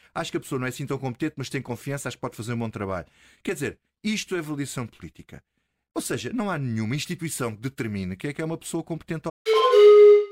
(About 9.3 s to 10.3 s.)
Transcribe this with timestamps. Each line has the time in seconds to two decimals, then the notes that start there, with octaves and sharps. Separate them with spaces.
9.46 A4
9.55 C6
9.63 B4
9.71 G#4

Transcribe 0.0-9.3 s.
Acho que a pessoa não é assim tão competente, mas tem confiança, acho que pode fazer um bom trabalho. Quer dizer, isto é avaliação política. Ou seja, não há nenhuma instituição que determine que é que é uma pessoa competente